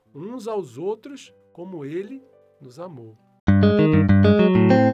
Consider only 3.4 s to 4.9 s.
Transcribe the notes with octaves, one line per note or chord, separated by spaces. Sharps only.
G2
G#3
D#3
G2
G2
G#3
F#3
A2
C4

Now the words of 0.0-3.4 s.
uns aos outros como ele nos amou